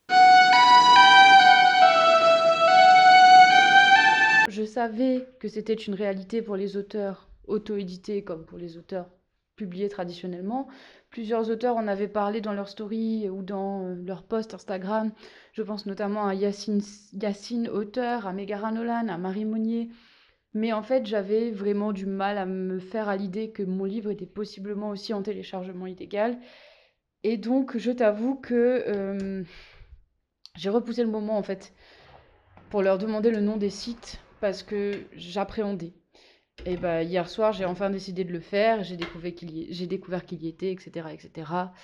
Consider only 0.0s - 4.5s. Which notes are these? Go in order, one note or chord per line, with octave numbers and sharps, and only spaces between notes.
F#5
B5
G5
F#5
E5
E5
F#5
G5
A5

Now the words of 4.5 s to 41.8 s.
Je savais que c'était une réalité pour les auteurs auto-édités comme pour les auteurs publiés traditionnellement. Plusieurs auteurs en avaient parlé dans leur story ou dans euh, leur post Instagram. Je pense notamment à Yacine, Yacine auteur, à Megara Nolan, à Marie Monnier, mais en fait, j'avais vraiment du mal à me faire à l'idée que mon livre était possiblement aussi en téléchargement illégal. Et donc, je t'avoue que euh, j'ai repoussé le moment, en fait, pour leur demander le nom des sites, parce que j'appréhendais. Et bah, hier soir, j'ai enfin décidé de le faire. J'ai découvert qu'il y, était, etc., etc.